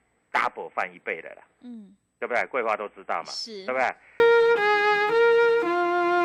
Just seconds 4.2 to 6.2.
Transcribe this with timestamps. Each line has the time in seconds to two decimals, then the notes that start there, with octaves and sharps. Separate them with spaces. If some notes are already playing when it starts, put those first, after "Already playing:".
Already playing: A#4
4.58 G#4
5.12 A#4
5.66 F4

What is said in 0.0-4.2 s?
double 翻一倍了啦。嗯，对不对？桂花都知道嘛，是对不对？